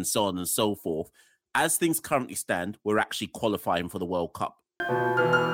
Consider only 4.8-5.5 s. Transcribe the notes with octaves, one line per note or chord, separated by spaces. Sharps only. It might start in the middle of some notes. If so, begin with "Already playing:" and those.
Already playing: F4 G6
B2
E3 F6
F6